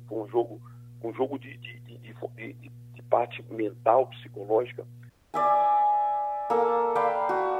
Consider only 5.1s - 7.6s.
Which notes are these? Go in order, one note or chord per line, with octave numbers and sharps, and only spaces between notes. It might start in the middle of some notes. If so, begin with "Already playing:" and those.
D5 E5 G#5
A#3 A4
B4 D5 F5 G5
F#4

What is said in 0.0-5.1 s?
Foi um jogo, um jogo de, de, de, de, parte mental, psicológica,